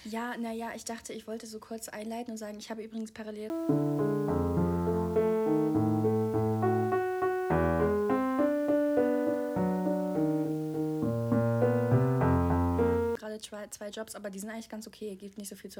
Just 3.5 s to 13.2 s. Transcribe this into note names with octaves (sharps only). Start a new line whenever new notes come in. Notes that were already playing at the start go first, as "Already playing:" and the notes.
Already playing: E4
D3
G#3
F2
F3
A3
A3
D#3
A2
A3
A2
F#4
F#4
F#4
E2
G#3
C4
D4
D4
B3
D4
F#3
D4
D#3
D#3
D#3
A#2
A#2
B3
C3
F2
F2
A#3